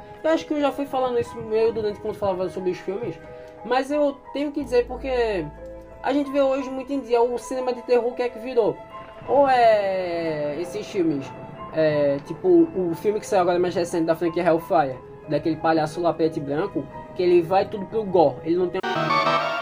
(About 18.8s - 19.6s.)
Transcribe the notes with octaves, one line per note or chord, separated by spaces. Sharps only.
A#3 F#4 G4
D#3 E4
C#5 A5 C#6 D6
B3 E4 D5 E5 G5 A#5
F5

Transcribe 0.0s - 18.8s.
Eu acho que eu já fui falando isso meio durante quando falava sobre os filmes. Mas eu tenho que dizer porque a gente vê hoje muito em dia o cinema de terror que é que virou. Ou é esses filmes, é, tipo o filme que saiu agora mais recente da franquia Hellfire, daquele palhaço lá preto e branco, que ele vai tudo pro gore, ele não tem